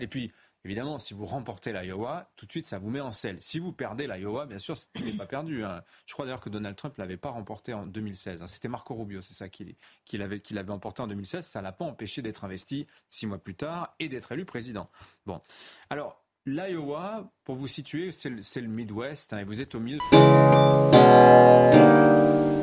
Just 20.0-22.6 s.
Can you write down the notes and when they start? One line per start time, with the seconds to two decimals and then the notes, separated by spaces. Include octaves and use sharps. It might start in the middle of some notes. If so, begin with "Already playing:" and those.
Already playing: B5
20.12 C#3 E3 G#3 D6
20.52 D6
20.93 B2 G#3 C#4 D6
21.72 D3 G3 A#3 D#4